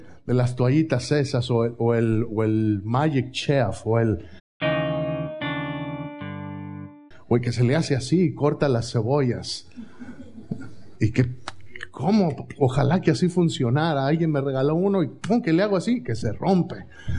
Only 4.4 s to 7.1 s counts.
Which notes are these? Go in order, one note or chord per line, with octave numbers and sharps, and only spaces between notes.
D#2 C#3 E3 D#4
D#2 C#3 E3 D4
G2 D3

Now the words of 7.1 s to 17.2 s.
o el que se le hace así y corta las cebollas. Y que ¿Cómo? Ojalá que así funcionara. Alguien me regaló uno y ¡pum! que le hago así, que se rompe.